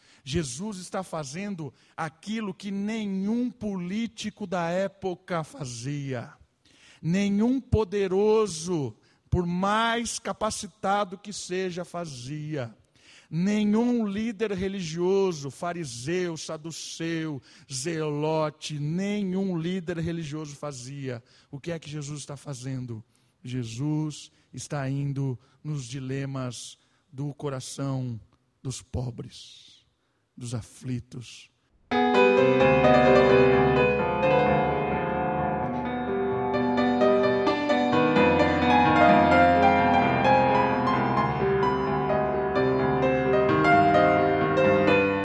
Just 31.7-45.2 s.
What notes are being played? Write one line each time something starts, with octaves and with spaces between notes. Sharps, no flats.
B3 G#4
G3 B4
C3 C5
D2 C5
B3 D#5
D5
G3 C5
D5
C3 B4
D2
G#3 B4
F3
D3 C5
B4
C5
D#2
G#3
F3
D3
D#2
B2
B3
G3
B2
B2 D5
B3 D5
G3 D#5
B2 D5
D4 D5
B3 D5
D#3 B4
F2 B4
D4 D5
B3
G#5
D#3
F5
D#5
F2
C4 F5
G#3
G5
B2
G5
C2
C4 G#5
G#3
B5
B2
C6
C2
D2 C6
G3
C3 B5
D2
D2 D#5
G3
C3 D5
D2
C4 C5
G3
D#5
D#3
F5
G2
C4 D#5
G3
D#3
C5
G2
D4 B4